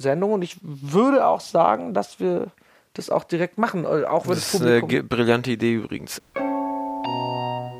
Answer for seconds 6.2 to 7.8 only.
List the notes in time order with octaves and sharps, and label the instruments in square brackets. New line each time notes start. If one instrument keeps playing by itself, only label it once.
[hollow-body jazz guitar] C#4 C5 C#5 [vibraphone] E5 G5 A5
[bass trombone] B2 [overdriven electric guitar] A#5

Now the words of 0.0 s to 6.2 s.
Sendung und ich würde auch sagen, dass wir das auch direkt machen, äh, auch wenn das, Das ist eine Publikum... ge- brillante Idee übrigens.